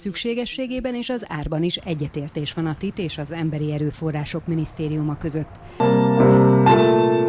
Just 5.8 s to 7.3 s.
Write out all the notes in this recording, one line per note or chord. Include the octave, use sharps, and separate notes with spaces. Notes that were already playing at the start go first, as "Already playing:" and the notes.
Already playing: C3 G3 A#3 A5
C3 G3 A#3
A#2 A3 A5